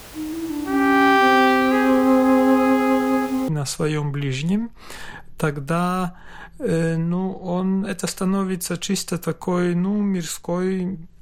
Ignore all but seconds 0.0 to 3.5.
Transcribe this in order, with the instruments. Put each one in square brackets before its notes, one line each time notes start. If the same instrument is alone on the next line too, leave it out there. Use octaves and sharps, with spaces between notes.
[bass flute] D#4
E4
D4
[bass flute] C#4 [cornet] G4
[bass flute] C4
[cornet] G#4
G#4
[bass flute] C4